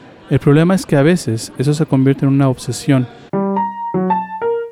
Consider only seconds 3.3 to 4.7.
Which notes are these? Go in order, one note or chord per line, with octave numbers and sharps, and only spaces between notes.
G3
A#5
F#3
A5
A#4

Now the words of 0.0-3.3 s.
El problema es que a veces eso se convierte en una obsesión